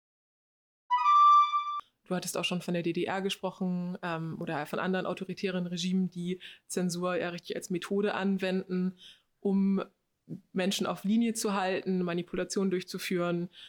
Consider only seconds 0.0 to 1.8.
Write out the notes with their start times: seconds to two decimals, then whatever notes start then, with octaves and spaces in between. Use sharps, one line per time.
0.90 B5
0.97 D#6
1.04 D6